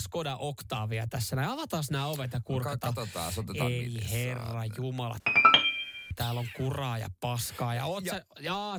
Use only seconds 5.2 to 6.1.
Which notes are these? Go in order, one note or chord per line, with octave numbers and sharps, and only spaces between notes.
D#7
D7
E6
G7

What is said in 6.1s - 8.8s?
täällä on kuraa ja paskaa. Ja, oot Ja- sä, jaa,